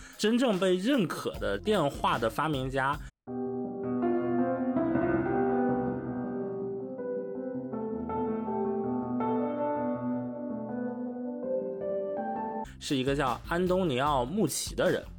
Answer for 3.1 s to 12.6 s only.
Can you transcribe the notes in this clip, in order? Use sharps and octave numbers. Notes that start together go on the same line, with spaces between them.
B2 G4
B2
G3
B2
B2 F4
B2
C4
B2
C2 E4
C2
F4
C2
G4
B2
B3
C2
C2
B2
G3
G3
G3
C4
G3 B4
G3
C4
C3
A3 A4
E2
B2 A4
A3
A3 G4
A3
B2
B2
B2 A4
D4
D4
B2
B2
B2
D4
A3
B3
B3
B3
D4
G3 C5
G3
G3 D5
D4
A3 G5
A3 A5